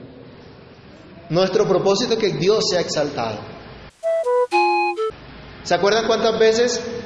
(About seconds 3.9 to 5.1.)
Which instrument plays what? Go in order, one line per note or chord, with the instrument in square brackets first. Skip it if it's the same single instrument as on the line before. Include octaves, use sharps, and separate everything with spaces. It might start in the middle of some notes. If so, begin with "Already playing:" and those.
[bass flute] E5
B4
[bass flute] F4 [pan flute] G#5
[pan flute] A4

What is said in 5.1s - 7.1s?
¿Se acuerdan cuántas veces